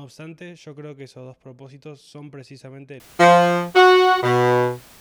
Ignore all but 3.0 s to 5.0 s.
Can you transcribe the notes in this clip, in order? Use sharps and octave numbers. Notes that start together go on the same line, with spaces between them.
F3
F#4
B2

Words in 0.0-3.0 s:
obstante, yo creo que esos dos propósitos son precisamente